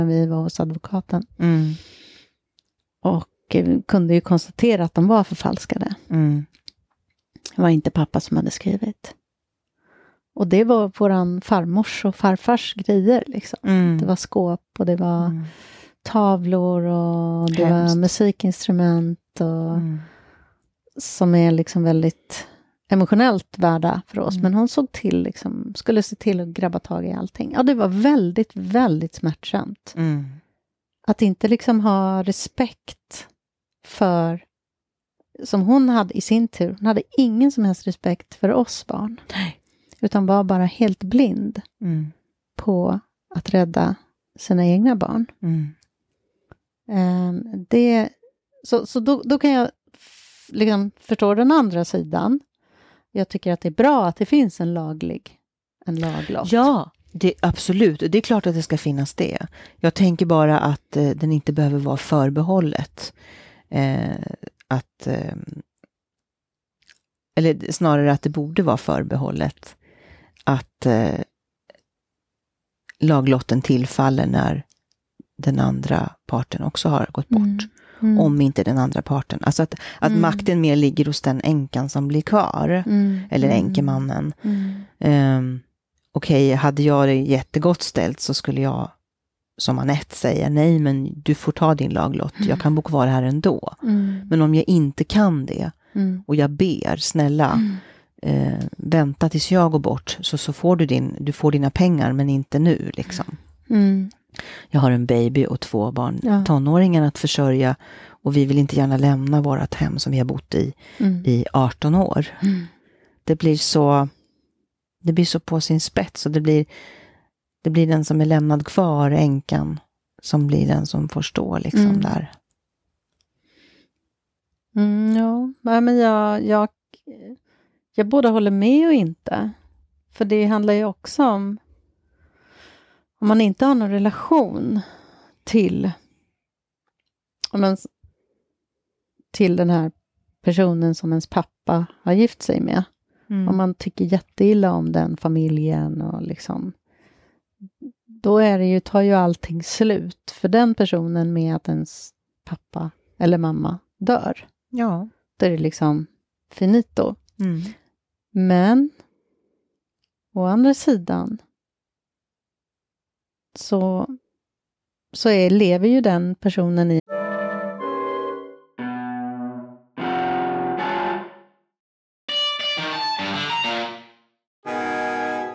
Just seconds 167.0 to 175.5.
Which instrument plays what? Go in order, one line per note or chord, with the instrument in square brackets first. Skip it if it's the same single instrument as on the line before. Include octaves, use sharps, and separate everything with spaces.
[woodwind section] E3 G3 G#3 A4 D5
D#2 C#4 B4 C#5 C6
[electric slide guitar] B2
C3 F3 F#4
G3 F4 F#4 C#5 G#5 A5
[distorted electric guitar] D5
D5
D#3
A5
G2
D3
A#5
A#2
[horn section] G#2 B2 D#3 G#4 G#5